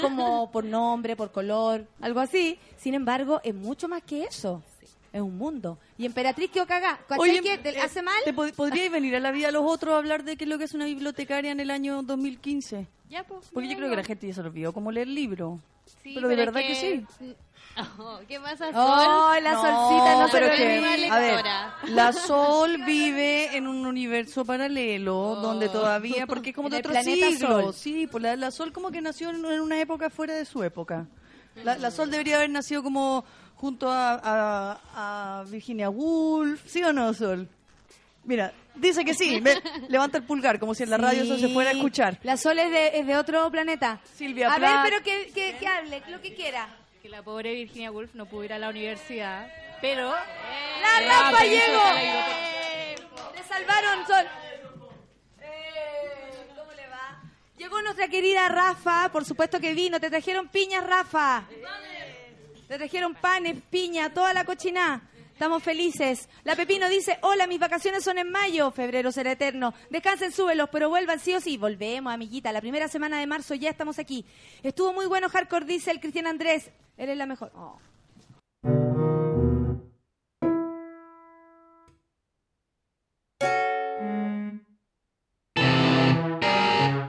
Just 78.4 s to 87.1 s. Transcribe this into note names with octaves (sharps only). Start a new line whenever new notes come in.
B2 D3
D#3 F3
D#2 B2
E4
C#4 F#4 A4
G#3
C3 E3 A4
G3 G#4 A#4
C#3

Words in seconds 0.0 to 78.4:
Como por nombre, por color, algo así. Sin embargo, es mucho más que eso. Es un mundo. Y Emperatriz quedó cagá. ¿Cachai que te eh, hace mal? ¿Te pod- podríais venir a la vida de los otros a hablar de qué es lo que es una bibliotecaria en el año 2015? ya, pues. Porque yo no, creo que no. la gente ya se olvidó cómo leer libro. Sí, pero de verdad que sí. Oh, ¿Qué pasa, Sol? Oh, la solcita no, se pero lo que, a ver, la Sol vive en un universo paralelo donde todavía, porque es como de otro siglo, Sol. sí, pues la, la Sol como que nació en, en una época fuera de su época. La, la Sol debería haber nacido como junto a, a- a Virginia Woolf, ¿sí o no, Sol? Mira, dice que sí, ve, levanta el pulgar como si en la radio eso se fuera a escuchar. La Sol es de, es de otro planeta. Silvia A Plath. ver, pero que, que, que hable, lo que quiera. que la pobre Virginia Woolf no pudo ir a la universidad, pero ¡La Eh, Rafa llegó! ¡Le salvaron, Sol! Eh, ¿Cómo le va? Llegó nuestra querida Rafa, por supuesto que vino. Te trajeron piñas, Rafa. Te trajeron panes, piña, toda la cochina. Estamos felices. La Pepino dice, hola, mis vacaciones son en mayo. Febrero será eterno. Descansen, súbelos, pero vuelvan sí o sí. Volvemos, amiguita. La primera semana de marzo ya estamos aquí. Estuvo muy bueno Hardcore, dice el Cristian Andrés. Él es la mejor. Oh.